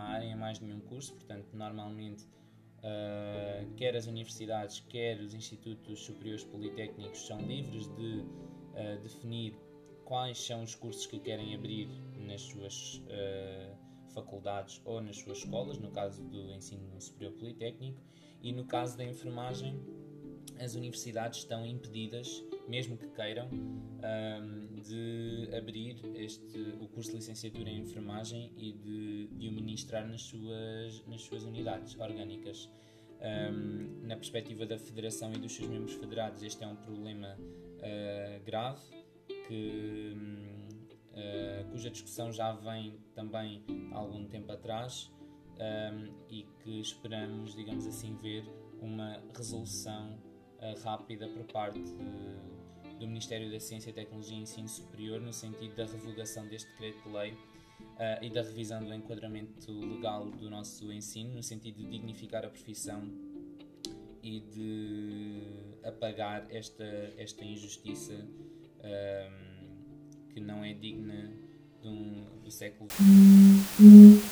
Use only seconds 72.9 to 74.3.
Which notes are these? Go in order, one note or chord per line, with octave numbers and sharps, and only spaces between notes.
G3
G#3